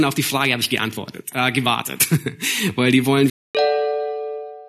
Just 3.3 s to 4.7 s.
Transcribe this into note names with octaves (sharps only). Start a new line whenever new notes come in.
A4 D5 F#5